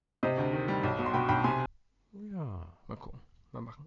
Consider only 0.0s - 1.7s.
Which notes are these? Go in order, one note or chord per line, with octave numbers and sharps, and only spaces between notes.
C3 C5 D#5
D2
D#3
G3
B1
B2
C6
B2 G5 B5
B1 G5 B5
C3 G#5 C6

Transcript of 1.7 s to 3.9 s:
Ja. Mal gucken. Mal machen.